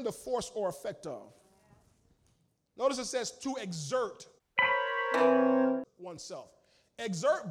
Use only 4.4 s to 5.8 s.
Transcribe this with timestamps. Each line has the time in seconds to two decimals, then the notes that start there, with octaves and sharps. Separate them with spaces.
4.59 A#4 C5 C#5 B5
5.14 E3 C4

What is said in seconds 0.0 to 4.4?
the force or effect of. Notice it says to exert